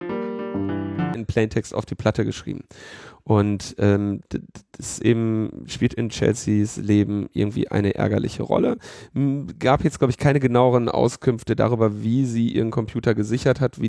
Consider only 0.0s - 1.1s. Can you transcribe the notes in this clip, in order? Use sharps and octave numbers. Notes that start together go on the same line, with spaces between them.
F3
G3 A#3
G3
G2
E3
D3 F3